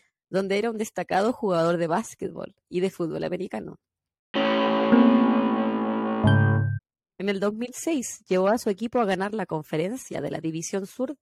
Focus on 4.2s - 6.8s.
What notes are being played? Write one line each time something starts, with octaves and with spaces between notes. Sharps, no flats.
A2 C#4
A#3 C4
G#2 C#3 G6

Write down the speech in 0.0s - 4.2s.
donde era un destacado jugador de básquetbol y de fútbol americano.